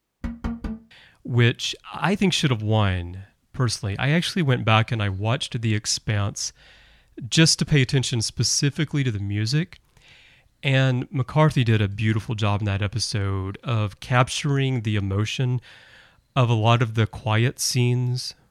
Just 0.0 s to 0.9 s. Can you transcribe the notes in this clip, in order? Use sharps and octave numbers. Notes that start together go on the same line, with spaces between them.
A#3
A#3
A3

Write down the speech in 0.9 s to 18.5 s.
which I think should have won personally. I actually went back and I watched The Expanse just to pay attention specifically to the music. And McCarthy did a beautiful job in that episode of capturing the emotion of a lot of the quiet scenes